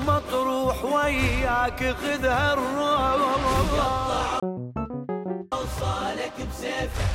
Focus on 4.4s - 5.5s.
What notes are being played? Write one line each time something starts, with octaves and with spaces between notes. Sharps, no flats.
F#3
B2
C#2 A3 A#3 A4 E6
C#3 B3
F#3 G#4
F#3 F4 G4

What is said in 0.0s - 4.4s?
مطروح وياك خذها الروح. قطع